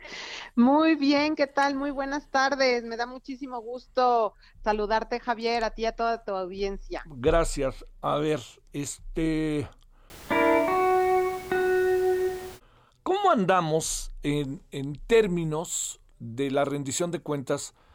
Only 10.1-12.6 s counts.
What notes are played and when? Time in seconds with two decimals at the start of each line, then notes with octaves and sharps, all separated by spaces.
10.31 D4 E4 A#4
10.68 F#4
11.52 F#4